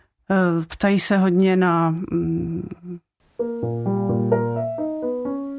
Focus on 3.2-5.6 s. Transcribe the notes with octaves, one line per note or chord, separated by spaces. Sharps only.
A#3
A#2
G3
A#2
A#4
E5
D#4
B3
C#4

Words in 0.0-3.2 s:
Ptají se hodně na mm,